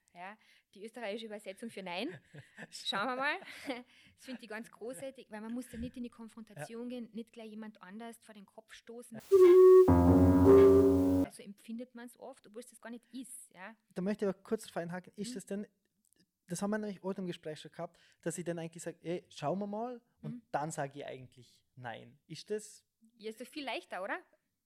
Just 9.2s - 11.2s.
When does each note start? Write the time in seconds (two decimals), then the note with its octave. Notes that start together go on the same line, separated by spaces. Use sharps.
9.32 G4
9.38 F#4
9.46 F4
9.53 F#4
9.88 F2
10.07 F#2
10.45 F#2 G4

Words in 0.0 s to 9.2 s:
Ja? Die österreichische Übersetzung für Nein, schauen wir mal. Das finde ich ganz großartig, weil man muss da nicht in die Konfrontation ja. gehen, nicht gleich jemand anders vor den Kopf stoßen, ja.